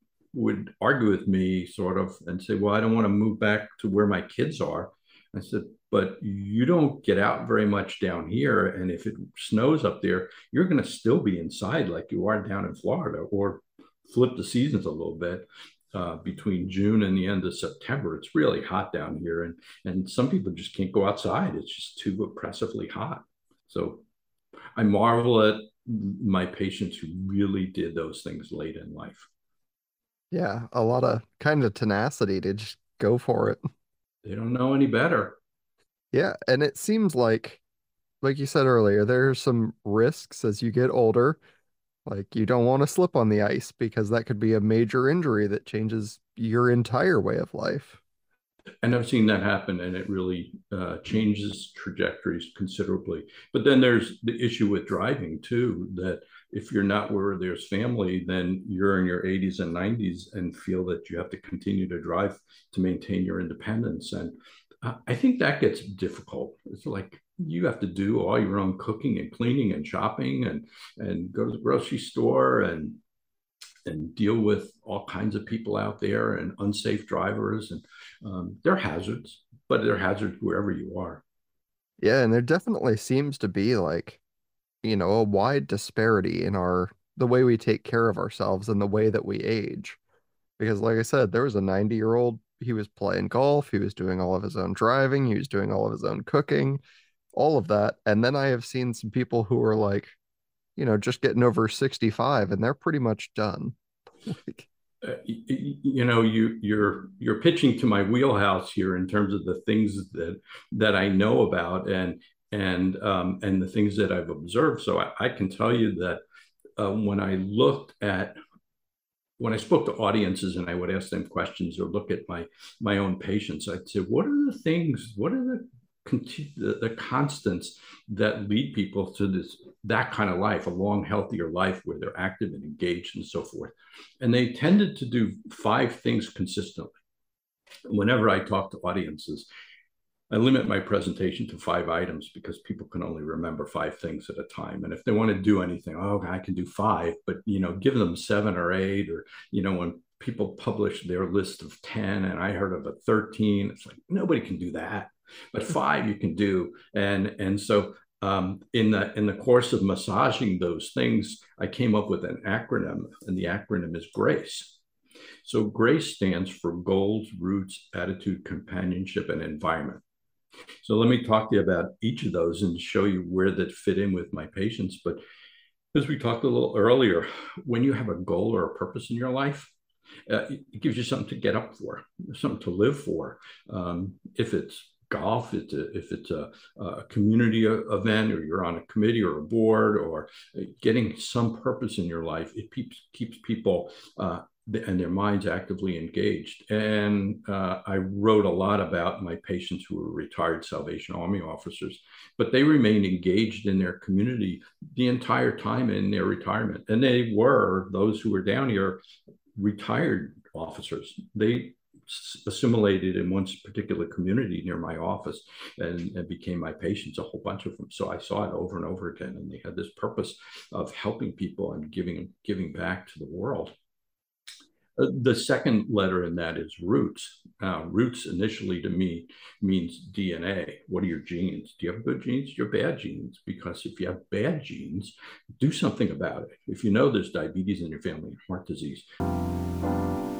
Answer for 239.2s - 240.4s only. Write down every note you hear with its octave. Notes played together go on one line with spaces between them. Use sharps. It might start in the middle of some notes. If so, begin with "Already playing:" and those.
Already playing: F2 C3 G3 B3 D4 F4
C3 G3 B3 D4 F4